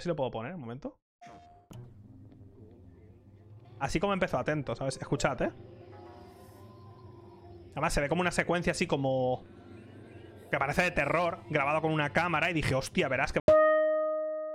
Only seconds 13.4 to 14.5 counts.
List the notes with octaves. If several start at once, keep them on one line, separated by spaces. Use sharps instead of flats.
D#5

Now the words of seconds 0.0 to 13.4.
si lo puedo poner un momento. Así como empezó, atento, ¿sabes? Escuchad, ¿eh? Además se ve como una secuencia así como... Que parece de terror, grabado con una cámara. Y dije, hostia, verás que